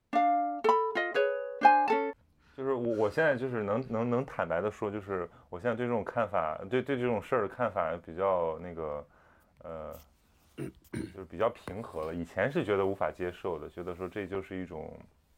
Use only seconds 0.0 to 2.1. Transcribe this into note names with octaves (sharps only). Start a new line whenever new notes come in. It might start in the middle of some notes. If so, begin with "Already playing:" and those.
D4 F5
A4 B5
F4 D#5
G#4 B4 C#5
D4 C5 G#5
C#4 A4 A5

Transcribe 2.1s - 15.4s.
就是我我现在就是能能能坦白的说，就是我现在对这种看法，对对这种事儿的看法比较那个呃，就是比较平和了。以前是觉得无法接受的，觉得说这就是一种。